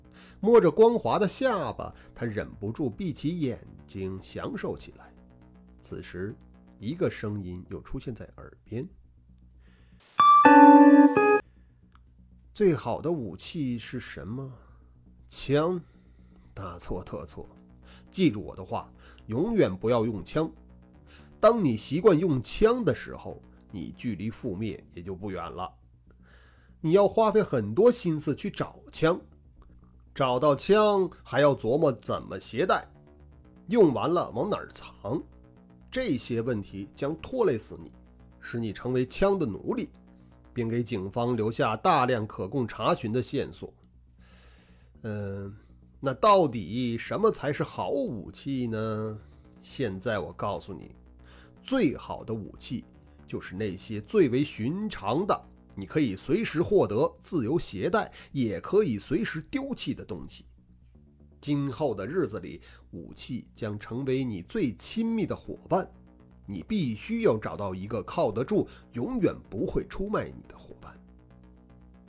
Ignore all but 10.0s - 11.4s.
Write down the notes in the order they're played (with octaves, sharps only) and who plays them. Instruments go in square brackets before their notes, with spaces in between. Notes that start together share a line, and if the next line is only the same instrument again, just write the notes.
[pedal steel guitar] D6
C#4 D4 B4 A5
G#4